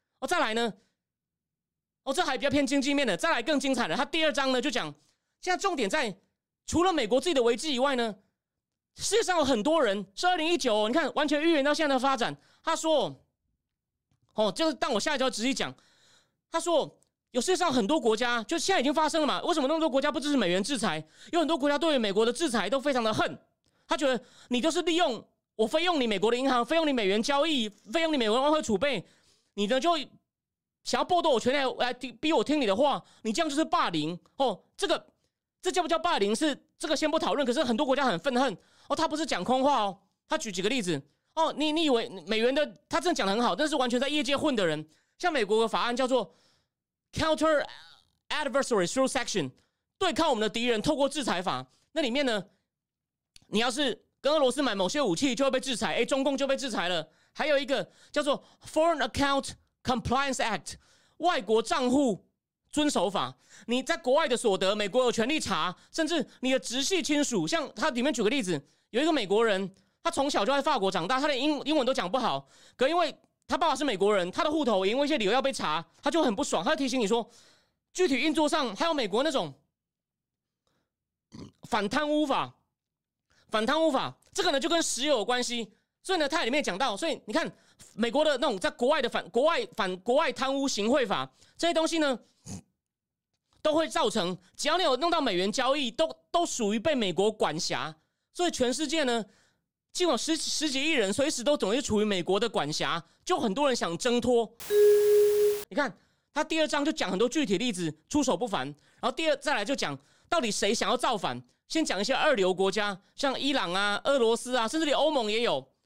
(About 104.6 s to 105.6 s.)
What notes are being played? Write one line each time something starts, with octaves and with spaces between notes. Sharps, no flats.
G#4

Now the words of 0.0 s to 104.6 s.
哦！再来呢，哦，这还比较偏经济面的。再来更精彩的，他第二章呢就讲，现在重点在除了美国自己的危机以外呢。世界上有很多人是二零一九，你看完全预言到现在的发展。他说：“哦，就是当我下一条仔细讲。”他说：“有世界上很多国家，就现在已经发生了嘛？为什么那么多国家不支持美元制裁？有很多国家对于美国的制裁都非常的恨。他觉得你就是利用我，非用你美国的银行，非用你美元交易，非用你美元外汇储备，你呢就想要剥夺我权利来逼我听你的话，你这样就是霸凌哦。这个这叫不叫霸凌？是这个先不讨论。可是很多国家很愤恨。”哦，他不是讲空话哦，他举几个例子哦。你你以为美元的他真的讲的很好，但是完全在业界混的人，像美国的法案叫做 Counter Adversary Through Section，对抗我们的敌人透过制裁法。那里面呢，你要是跟俄罗斯买某些武器，就会被制裁。哎，中共就被制裁了。还有一个叫做 Foreign Account Compliance Act，外国账户遵守法。你在国外的所得，美国有权利查，甚至你的直系亲属，像他里面举个例子。有一个美国人，他从小就在法国长大，他连英英文都讲不好。可因为他爸爸是美国人，他的户头因为一些理由要被查，他就很不爽。他就提醒你说，具体运作上还有美国那种反贪污法，反贪污法这个呢就跟石油有关系。所以呢，他里面讲到，所以你看美国的那种在国外的反国外反国外贪污行贿法这些东西呢，都会造成只要你有弄到美元交易，都都属于被美国管辖。所以全世界呢，尽管十十几亿人随时都总是处于美国的管辖，就很多人想挣脱。